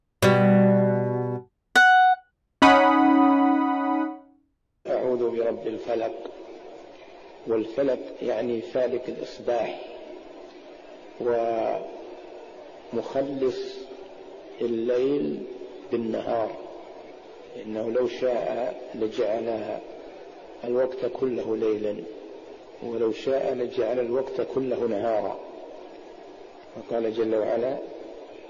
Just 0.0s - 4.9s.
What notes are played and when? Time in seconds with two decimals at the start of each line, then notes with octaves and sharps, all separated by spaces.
0.22 B2 G3
1.76 F#5
2.62 C#4 D#4 F#5 B5 D#6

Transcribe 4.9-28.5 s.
أعوذ برب الفلق. والفلق يعني فالك الإصباح. ومخلص الليل بالنهار. إنه لو شاء لجعل الوقت كله ليلا ولو شاء لجعل الوقت كله نهارا. وقال جل وعلا